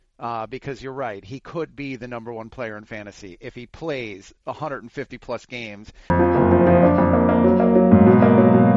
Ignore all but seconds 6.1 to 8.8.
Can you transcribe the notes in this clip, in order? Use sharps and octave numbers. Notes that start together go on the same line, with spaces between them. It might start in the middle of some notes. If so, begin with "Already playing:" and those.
Already playing: F2
F3
F#1
F3
F3
D4
F2
A#3
A#3
F#3
A#3
F#3
G#2
B2
A#3
F#3
B2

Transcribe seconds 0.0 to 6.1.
Uh, because you're right, he could be the number one player in fantasy if he plays 150 plus games